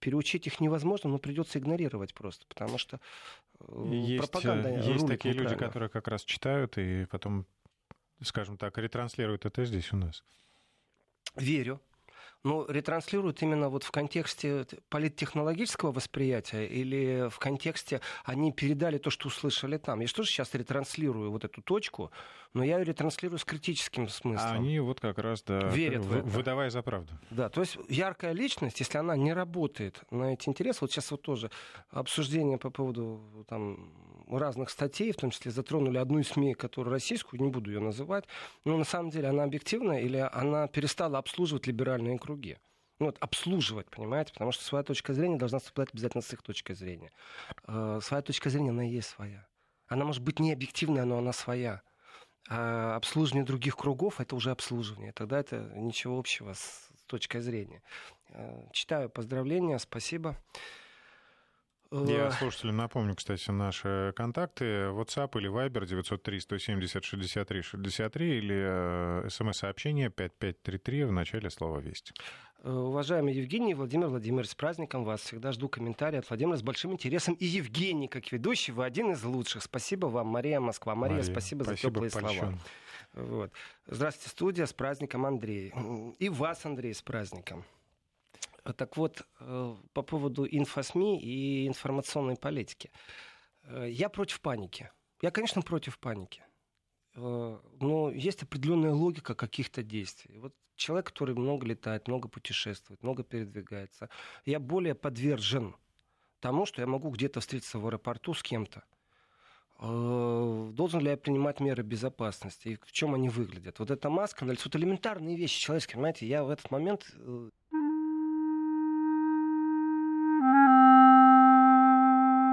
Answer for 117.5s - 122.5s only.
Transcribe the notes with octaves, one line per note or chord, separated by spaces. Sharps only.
D#4
D4
D#4
C4
C#4
C4